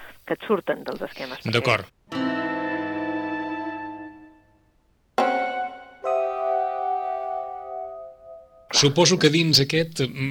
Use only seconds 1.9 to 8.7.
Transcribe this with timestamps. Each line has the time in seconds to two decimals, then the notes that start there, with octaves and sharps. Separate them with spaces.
2.12 G#2 E3 C4 E4 A5
5.18 C4 C#4 F#5
6.04 G4 C5 E5 F#5 D#6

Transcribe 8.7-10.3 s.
Suposo que dins aquest,